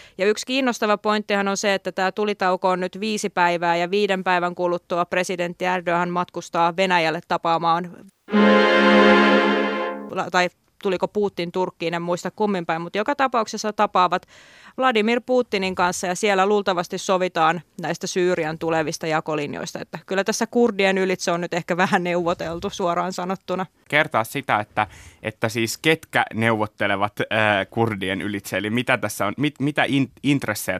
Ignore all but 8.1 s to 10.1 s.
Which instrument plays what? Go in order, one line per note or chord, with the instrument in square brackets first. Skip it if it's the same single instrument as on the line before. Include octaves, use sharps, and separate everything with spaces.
[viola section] G#3 C#4 F4 A4 C5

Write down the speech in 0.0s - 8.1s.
Ja yksi kiinnostava pointtihan on se, että tämä tulitauko on nyt viisi päivää ja viiden päivän kuluttua presidentti Erdogan matkustaa Venäjälle tapaamaan,